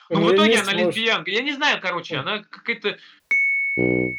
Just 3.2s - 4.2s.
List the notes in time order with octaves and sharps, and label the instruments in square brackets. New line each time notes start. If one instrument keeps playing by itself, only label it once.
[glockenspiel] C#7
[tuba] B1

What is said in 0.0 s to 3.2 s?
Но ну, в итоге она лесбиянка. Я не знаю, короче, она какая-то